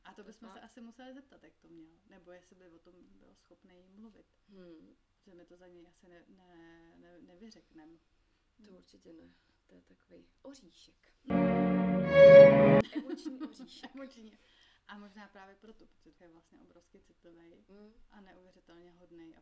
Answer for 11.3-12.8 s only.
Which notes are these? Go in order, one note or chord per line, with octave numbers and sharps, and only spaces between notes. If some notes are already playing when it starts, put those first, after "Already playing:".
Already playing: D2 D3 F#3 A#3
D#2 C#3 E3 G#3 C#5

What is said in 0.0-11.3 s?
A to To bychom se fakt. asi museli zeptat, jak to měl. Nebo jestli by o tom byl schopný mluvit. Hmm, Že my to za něj asi ne, ne, ne, nevyřekneme. to určitě ne. To je takový oříšek.